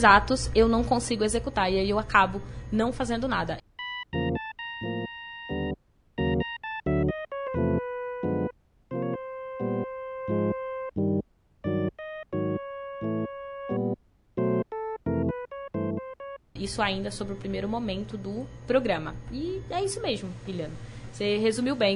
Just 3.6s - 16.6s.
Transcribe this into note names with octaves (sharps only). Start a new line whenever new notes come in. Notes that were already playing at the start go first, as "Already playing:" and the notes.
B5
E2 C#3 F3 A#3 A#5
A5
A#5
A2 F3 A#3
D#2 D3 G3 B3
D#2 C#3 F#3 A#3 A#5
A#5
A5
D2 D3 F#3 E5
D#5
C#5
C5
E2 C3 F3 A3 B4
F#2 D3 F3 G#3 B3
C3 F3 A#3 C5
C#5
C5
A#2 G3 B3
G#2 F3 G#3
G2 D#3 G3
G2 D#3 F#3 D5
D#5
G#2 D#3 F#3 C#5
A2 E3 A3
A#2 G3 B3
B2 F#3 A3 C5
A4
F2 C3 E3 A3 A#4
B4
C#5
G2 E3 A3 C5
C5
C#5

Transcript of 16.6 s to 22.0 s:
Isso ainda sobre o primeiro momento do programa. E é isso mesmo, Iliano. Você resumiu bem.